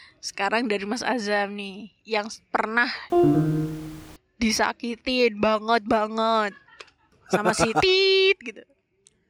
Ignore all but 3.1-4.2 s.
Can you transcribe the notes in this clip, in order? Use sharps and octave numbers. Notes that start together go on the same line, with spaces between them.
F4
D3
D#3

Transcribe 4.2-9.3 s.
disakitin banget banget sama si Tit gitu.